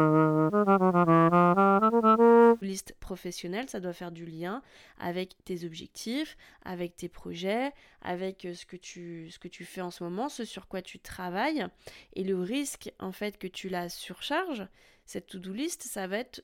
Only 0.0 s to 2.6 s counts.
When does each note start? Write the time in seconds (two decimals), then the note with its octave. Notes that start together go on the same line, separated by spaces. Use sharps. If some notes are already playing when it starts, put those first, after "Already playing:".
Already playing: D#3
0.51 G#3
0.66 G3
0.79 F#3
0.93 F3
1.06 E3
1.31 F3
1.55 G3
1.80 A3
1.91 A#3
2.02 A3
2.17 A#3